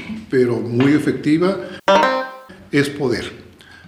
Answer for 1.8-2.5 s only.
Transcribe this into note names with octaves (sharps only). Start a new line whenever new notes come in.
G3
D#3
C4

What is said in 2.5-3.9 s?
es poder.